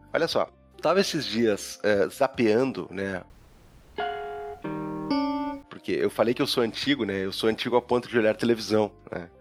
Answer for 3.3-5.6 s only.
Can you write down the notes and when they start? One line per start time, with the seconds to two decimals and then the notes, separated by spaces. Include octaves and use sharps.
3.98 G#4 F5 F#5
4.64 D#3 G3
5.11 C#4 D4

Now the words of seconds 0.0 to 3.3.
Olha só, tava esses dias é, zapeando, né?